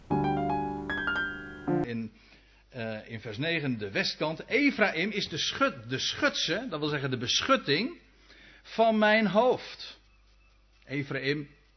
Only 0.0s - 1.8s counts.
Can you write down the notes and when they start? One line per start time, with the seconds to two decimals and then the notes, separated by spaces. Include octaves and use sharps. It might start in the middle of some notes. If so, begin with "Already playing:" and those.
0.10 D2 D3 G3 G#5
0.24 G5
0.37 F5
0.50 G#5
0.90 G#6
0.97 G6
1.07 F6
1.16 G6
1.67 D3 F3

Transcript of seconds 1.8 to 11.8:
In uh, in vers 9 de westkant. Ephraim is de, schut, de schutse, dat wil zeggen de beschutting van mijn hoofd. Ephraim